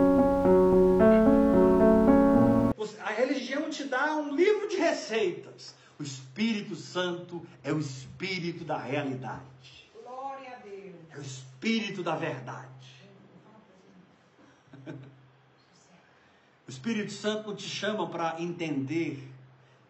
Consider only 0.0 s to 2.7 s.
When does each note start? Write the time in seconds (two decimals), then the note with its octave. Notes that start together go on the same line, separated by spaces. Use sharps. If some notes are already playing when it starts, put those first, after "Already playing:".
Already playing: F#3 C#4
0.18 C#4
0.45 F#3
0.72 F#3
1.00 A3
1.26 C#4
1.53 F#3
1.80 A3
2.07 C#4
2.35 A#2